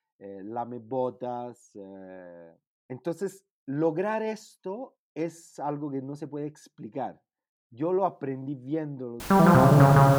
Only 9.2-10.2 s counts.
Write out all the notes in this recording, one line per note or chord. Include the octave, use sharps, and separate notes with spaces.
G3
E3
F3
C3
C#3
D3
C#3
C#3